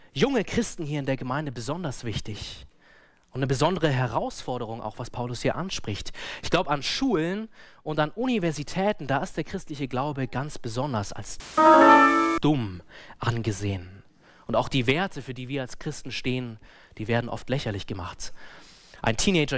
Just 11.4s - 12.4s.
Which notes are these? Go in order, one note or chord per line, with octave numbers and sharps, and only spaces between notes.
D#4
E4
C#4
A4
D5